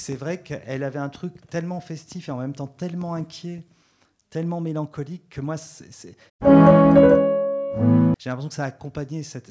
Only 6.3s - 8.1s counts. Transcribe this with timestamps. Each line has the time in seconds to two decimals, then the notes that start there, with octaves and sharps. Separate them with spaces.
6.45 E3 G#3 C#4 C#5
6.66 C#5
6.95 C#5
7.03 B4
7.11 C#5
7.75 A2 E3 B3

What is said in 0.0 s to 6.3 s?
c'est vrai qu'elle avait un truc tellement festif et en même temps tellement inquiet, tellement mélancolique, que moi, j'ai